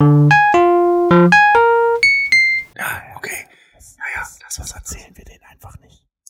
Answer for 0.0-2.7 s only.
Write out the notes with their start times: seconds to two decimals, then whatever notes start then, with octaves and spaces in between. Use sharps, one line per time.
0.01 D3
0.31 G#5
0.54 F4
1.11 F3
1.32 G#5
1.55 A#4
2.03 C#7
2.32 C7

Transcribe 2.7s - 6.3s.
Ja, okay. Das, Ja, ja, das, das erzählen wir denen einfach nicht.